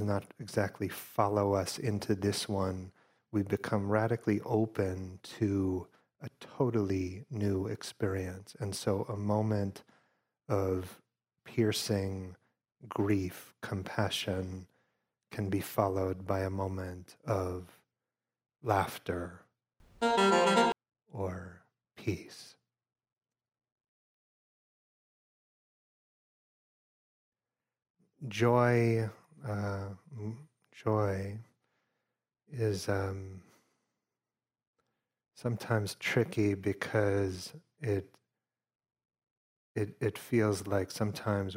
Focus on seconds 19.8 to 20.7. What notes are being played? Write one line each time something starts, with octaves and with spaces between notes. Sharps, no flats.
A#3
G3
F3
G3
A#3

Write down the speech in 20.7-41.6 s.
or peace. Joy, uh, joy is um, sometimes tricky because it it it feels like sometimes